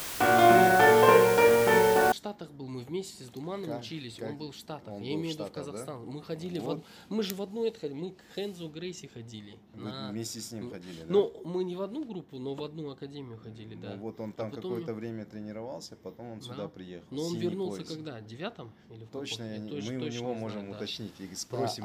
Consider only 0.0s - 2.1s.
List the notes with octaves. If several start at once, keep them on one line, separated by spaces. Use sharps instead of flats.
A#2 F#4
F4
F#3 F#4
F#4
A#2 A4
C5
F#3 A#4
A#2 A#4
F#3 A4
A#2 F#4